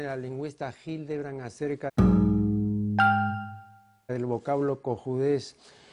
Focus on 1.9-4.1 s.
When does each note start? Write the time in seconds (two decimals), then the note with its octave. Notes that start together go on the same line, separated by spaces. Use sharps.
1.98 B1 G#2 F#3
2.99 G5 F6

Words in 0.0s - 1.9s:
la lingüista Hildebrand acerca